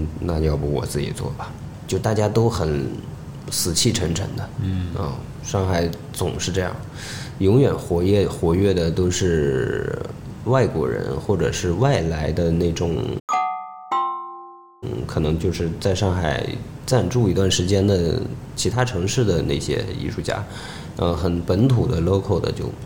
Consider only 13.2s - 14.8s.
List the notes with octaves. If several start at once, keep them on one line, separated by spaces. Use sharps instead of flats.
F#5 A5 D6 D#6
F4 G5 C6 E6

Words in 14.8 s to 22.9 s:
可能就是在上海暂住一段时间的其他城市的那些艺术家，呃，很本土的 local 的就